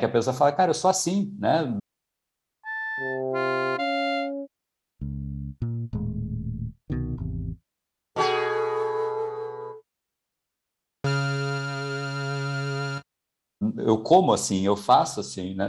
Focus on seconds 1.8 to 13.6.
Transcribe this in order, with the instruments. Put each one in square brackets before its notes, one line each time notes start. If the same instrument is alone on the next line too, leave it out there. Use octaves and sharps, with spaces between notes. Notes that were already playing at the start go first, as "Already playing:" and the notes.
[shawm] A5
[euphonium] C3
[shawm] F4
[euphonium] C#4 [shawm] F5
[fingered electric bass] C#2
A#2
D#1 A2 G#3
C2 B2 D#3
G#1 E2 C3
[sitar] B2 F#4 G#4 [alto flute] A4
[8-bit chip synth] C#3 F6